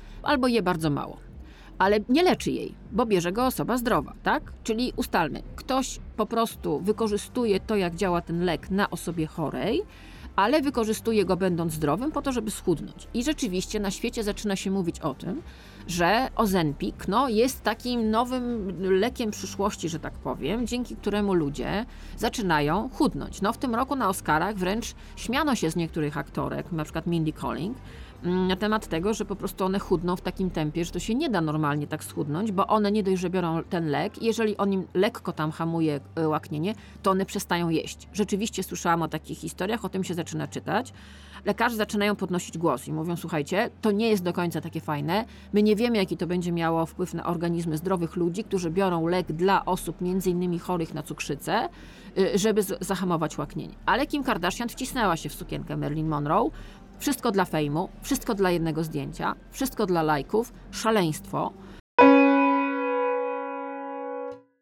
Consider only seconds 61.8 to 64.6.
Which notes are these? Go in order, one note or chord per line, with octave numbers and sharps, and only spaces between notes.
C#4 B4